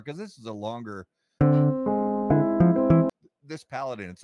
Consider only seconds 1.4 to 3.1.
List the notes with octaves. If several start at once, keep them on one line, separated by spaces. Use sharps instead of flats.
D3 C4
G#3
D3 E4
F3
C4
E3